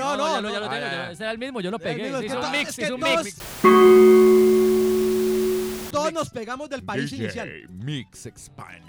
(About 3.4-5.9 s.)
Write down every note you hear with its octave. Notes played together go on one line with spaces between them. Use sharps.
A3 F#4 C#6 C7